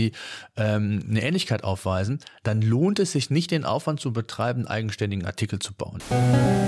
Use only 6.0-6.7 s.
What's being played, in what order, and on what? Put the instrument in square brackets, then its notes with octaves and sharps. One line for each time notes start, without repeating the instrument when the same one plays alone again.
[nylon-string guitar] B2 B3
C#4
G3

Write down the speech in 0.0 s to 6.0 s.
quasi ähm, eine Ähnlichkeit aufweisen, dann lohnt es sich nicht, den Aufwand zu betreiben, einen eigenständigen Artikel zu bauen.